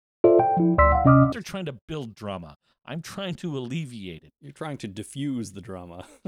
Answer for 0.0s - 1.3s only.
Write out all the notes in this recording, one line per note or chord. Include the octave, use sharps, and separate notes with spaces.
F4 A4 C5 D5 E5
G5
F3 E4
D2 D5 C6 E6 B6
F5 F#5
C3 C#4 D#5 D6 D#6 F6